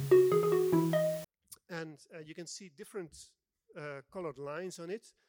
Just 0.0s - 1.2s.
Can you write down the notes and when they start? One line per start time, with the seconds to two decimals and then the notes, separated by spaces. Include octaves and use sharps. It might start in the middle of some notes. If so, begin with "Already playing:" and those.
Already playing: C#3
0.11 F#4
0.32 E3 G#4
0.43 G#4
0.52 F#4
0.72 E3 E4
0.93 D#5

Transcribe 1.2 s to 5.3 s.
and uh, you can see different uh, colored lines on it.